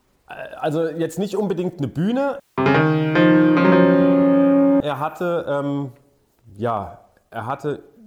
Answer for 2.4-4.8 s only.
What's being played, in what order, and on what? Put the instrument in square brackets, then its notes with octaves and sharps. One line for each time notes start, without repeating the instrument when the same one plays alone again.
[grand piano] C3
C#3
D#3
[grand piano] F3 [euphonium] D#4
[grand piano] F3 [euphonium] C#4
[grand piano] F#3
F3